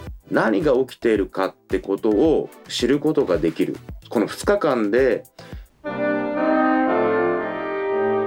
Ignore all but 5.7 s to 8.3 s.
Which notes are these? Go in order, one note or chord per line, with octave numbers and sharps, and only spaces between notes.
C3 G3 A#3 D4
C4 D#4
A2 F3 A3 D4 F4
D#4 G4
A2 A3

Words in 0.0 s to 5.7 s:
何が起きているかってことを知ることができる この2日間で